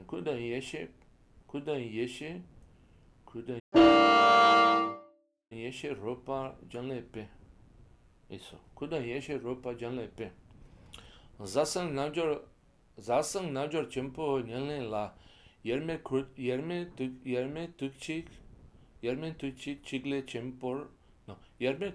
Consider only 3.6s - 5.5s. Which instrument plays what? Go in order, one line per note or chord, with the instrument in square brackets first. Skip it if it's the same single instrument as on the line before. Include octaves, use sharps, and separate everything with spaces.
[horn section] A2 G3 A#3 [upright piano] D4 E4 D5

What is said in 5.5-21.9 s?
yeshe ropa jangle pe. Iso kudan yeshe ropa jangle pe. Zasan namjor zasan namjor chempo nyangle la yerme yerme tuk yerme tukchik yerme tukchik chigle chempor, no. Yerme